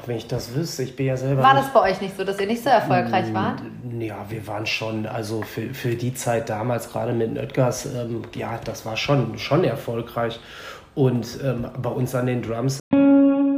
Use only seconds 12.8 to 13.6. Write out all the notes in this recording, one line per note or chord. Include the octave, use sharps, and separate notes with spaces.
C#4